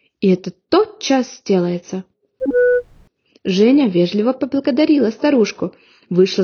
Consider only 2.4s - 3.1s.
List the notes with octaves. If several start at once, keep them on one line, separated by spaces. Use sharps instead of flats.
C5
C#4
B4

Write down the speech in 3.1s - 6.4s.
Женя вежливо поблагодарила старушку, вышла